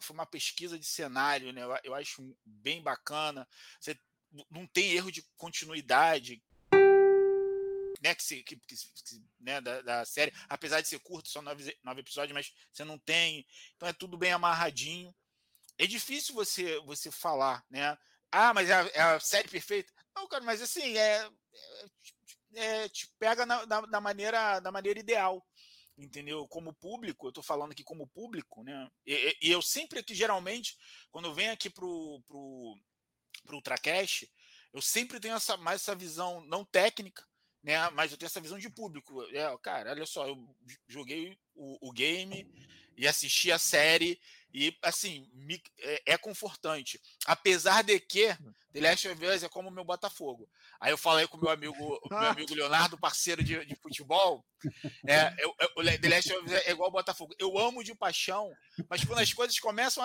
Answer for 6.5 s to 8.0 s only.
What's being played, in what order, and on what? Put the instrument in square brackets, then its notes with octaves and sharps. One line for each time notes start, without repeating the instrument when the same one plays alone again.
[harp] G4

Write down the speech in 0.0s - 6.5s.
uma pesquisa de cenário, né? Eu, acho bem bacana. Você não tem erro de continuidade,